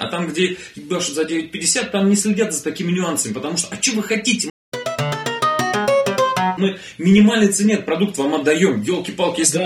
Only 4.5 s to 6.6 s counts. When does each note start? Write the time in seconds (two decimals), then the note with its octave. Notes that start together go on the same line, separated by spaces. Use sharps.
4.73 B4
4.86 E5
4.99 D3
5.12 A4
5.26 A#4
5.42 D#4
5.59 F#4
5.74 G#3
5.88 C#5
6.06 G3
6.18 C5
6.37 F#3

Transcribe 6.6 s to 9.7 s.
Мы минимальной цене продукт вам отдаем. Елки-палки, если, Да.